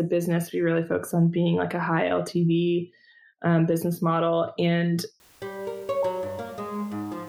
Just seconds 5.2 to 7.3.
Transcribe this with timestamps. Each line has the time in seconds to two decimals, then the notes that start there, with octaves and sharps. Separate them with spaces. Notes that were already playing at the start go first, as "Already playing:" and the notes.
5.42 G3
5.67 A#4
5.89 C#5
6.04 F#3
6.23 G2
6.39 A#3
6.58 G#3
6.91 G#2
7.12 F3